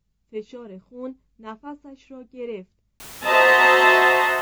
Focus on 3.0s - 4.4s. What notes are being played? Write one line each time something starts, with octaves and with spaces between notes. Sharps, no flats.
F#4 C5 D#5 E5 A5 A#5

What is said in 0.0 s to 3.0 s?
فشار خون نفسش را گرفت.